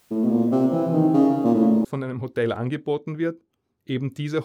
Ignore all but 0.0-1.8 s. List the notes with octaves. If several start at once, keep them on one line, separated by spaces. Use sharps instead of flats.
A2
B2
A#2
C3
E3
D#3
C#3
A#2
A2